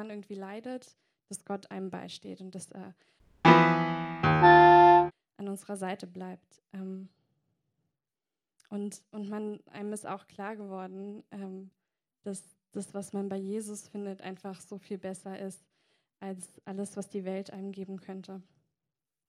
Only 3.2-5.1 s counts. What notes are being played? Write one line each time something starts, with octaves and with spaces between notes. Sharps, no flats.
E3 F3 B3
D#2
F4 A5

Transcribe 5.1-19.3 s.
an unserer Seite bleibt. Ähm, und, und man, einem ist auch klar geworden, ähm, dass das, was man bei Jesus findet, einfach so viel besser ist als alles, was die Welt einem geben könnte.